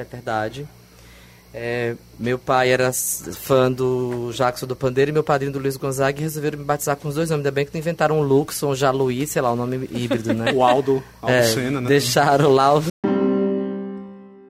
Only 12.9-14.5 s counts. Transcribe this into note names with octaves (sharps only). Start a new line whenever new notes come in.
G3 C4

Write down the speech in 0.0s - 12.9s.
verdade. É, meu pai era fã do Jackson do Pandeiro e meu padrinho do Luiz Gonzaga e resolveram me batizar com os dois nomes. Ainda bem que não inventaram um Luxon, já Luiz, sei lá, o nome híbrido, né? O Aldo, Aldo É, Senna, né? Deixaram lá os